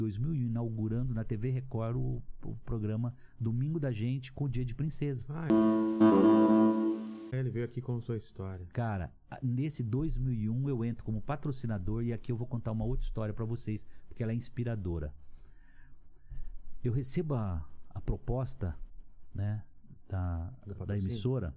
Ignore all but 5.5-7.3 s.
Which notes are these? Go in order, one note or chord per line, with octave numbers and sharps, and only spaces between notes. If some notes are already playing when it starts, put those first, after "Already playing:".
Already playing: A2
A2
G2
A2
A2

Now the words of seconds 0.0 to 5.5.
2000 inaugurando na TV Record o, o programa Domingo da Gente com o Dia de Princesa. Ah,